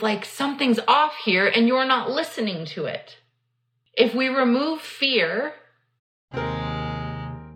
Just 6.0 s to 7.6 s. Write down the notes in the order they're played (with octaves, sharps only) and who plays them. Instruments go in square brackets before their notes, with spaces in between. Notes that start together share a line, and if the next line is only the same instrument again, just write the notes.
[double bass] D#2 [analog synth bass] C3 [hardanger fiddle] G#3 [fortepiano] C4 A#4